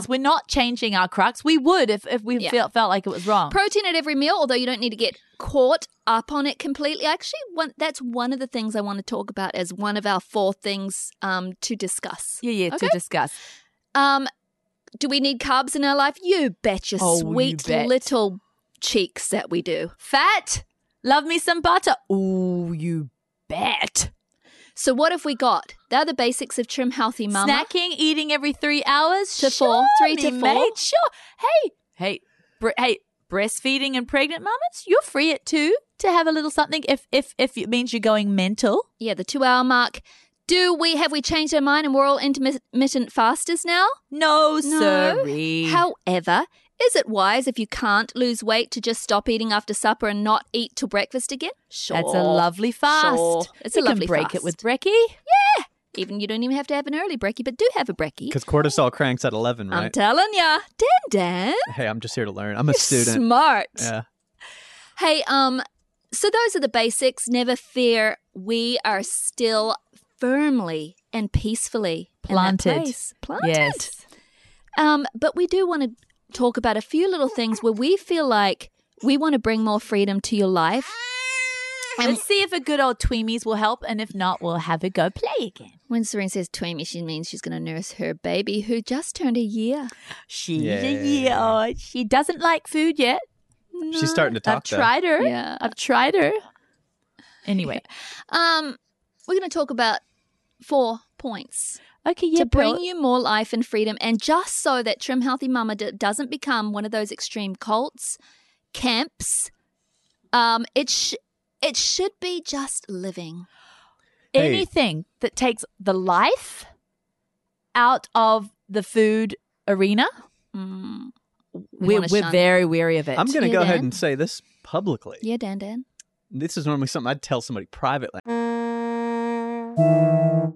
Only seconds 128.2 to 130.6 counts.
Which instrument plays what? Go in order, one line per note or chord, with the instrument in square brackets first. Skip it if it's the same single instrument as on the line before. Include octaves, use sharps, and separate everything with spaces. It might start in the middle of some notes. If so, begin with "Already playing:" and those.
[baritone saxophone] A#3
[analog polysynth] D#3 E3 [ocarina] E5